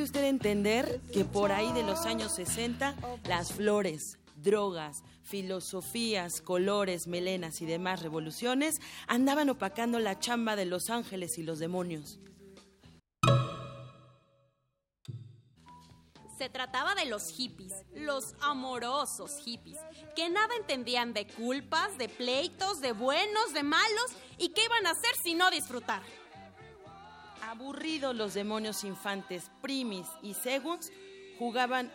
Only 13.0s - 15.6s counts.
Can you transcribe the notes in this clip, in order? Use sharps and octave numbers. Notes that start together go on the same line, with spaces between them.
C#5 D#6